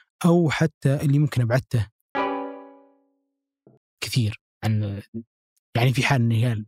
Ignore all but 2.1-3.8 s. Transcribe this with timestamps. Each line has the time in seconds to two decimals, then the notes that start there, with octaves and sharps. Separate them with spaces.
2.15 C#4 G4 B4 D5